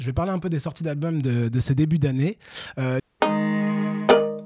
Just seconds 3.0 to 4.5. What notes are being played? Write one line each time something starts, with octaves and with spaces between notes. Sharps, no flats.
D#3 G#3 D#4
A#4 D5 D#5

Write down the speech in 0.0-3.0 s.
vais parler un peu des sorties d'albums de, de ce début d'année. Euh,